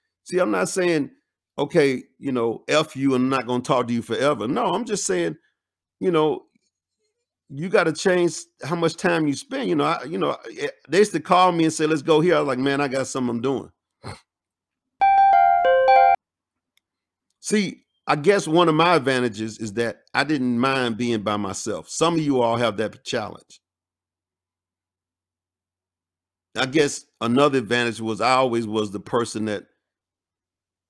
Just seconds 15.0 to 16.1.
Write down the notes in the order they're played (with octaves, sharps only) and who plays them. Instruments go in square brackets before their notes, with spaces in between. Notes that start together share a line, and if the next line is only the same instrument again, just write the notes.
[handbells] G5
G5
F5
C5
G5
F5